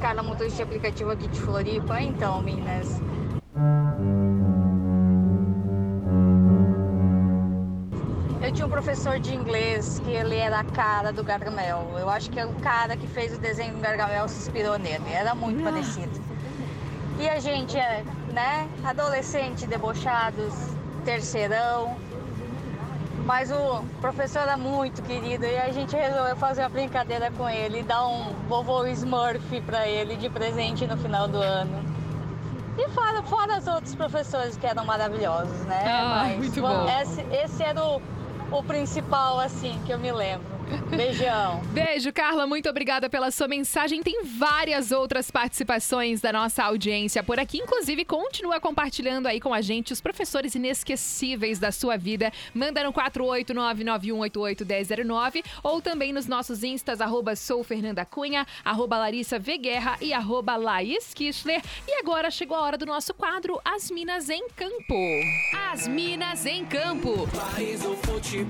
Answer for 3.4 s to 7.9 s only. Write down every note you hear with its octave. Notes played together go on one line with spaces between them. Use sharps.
D3
G2
F#2
F#2
G2
G2
F#2
G2
F#2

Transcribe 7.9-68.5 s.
eu tinha um professor de inglês que ele era a cara do Gargamel. Eu acho que é o cara que fez o desenho do Gargamel se inspirou nele. Era muito parecido. E a gente é, né, adolescente, debochados, terceirão. Mas o professor era muito querido e a gente resolveu fazer uma brincadeira com ele dar um vovô Smurf pra ele de presente no final do ano. E fora, fora os outros professores que eram maravilhosos, né? Ah, muito bom. Esse, esse era o, o principal, assim, que eu me lembro. Beijão. Beijo, Carla. Muito obrigada pela sua mensagem. Tem várias outras participações da nossa audiência por aqui. Inclusive, continua compartilhando aí com a gente os professores inesquecíveis da sua vida. Manda no 48991881009 ou também nos nossos instas, arroba sou Fernanda Cunha, arroba Larissa V. Guerra e arroba Laís Kischler. E agora chegou a hora do nosso quadro As Minas em Campo. As Minas em Campo.